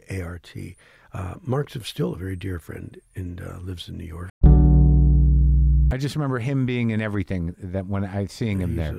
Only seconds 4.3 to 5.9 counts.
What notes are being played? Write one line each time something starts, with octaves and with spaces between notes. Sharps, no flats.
B1 D3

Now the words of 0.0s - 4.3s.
ART. Uh, Mark's still a very dear friend and uh, lives in New York.